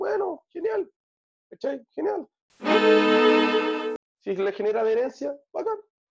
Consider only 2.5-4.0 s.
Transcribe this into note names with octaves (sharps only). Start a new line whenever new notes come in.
G#3 B3 D#4 A4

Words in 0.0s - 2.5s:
bueno, genial. ¿Cachai? Genial.